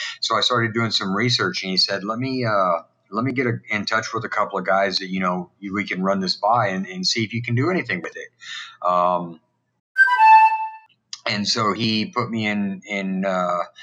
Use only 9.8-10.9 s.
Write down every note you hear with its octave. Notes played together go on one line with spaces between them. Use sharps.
G6
B5
A5